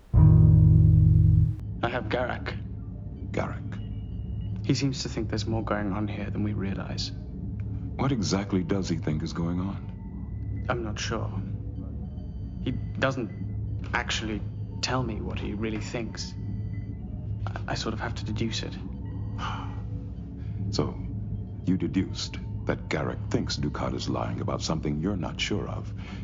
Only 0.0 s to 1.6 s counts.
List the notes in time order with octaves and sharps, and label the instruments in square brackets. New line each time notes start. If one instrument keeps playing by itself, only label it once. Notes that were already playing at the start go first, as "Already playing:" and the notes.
[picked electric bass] A1 F2 D#3